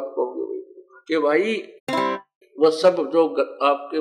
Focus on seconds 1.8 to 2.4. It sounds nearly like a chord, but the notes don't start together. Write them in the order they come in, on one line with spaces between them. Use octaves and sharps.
C4 E4 G3